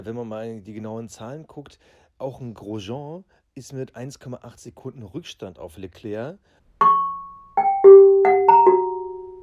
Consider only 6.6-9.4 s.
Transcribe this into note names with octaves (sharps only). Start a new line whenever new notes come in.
C#6
G5
G4
F#5
A#5
F#4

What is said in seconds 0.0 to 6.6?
wenn man mal die genauen Zahlen guckt, auch ein Grosjean ist mit 1,8 Sekunden Rückstand auf Leclerc.